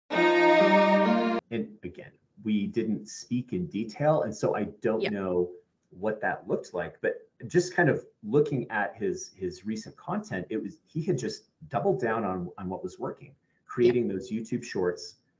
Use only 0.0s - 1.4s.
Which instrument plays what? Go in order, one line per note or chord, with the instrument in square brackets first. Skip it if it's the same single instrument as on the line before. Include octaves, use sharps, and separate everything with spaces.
[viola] F3 [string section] D#4
[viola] G3
[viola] A#3 [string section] F4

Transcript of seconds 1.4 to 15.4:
And again, we didn't speak in detail, and so I don't Yeah. know what that looked like. But just kind of looking at his his recent content, it was he had just doubled down on on what was working, creating those YouTube shorts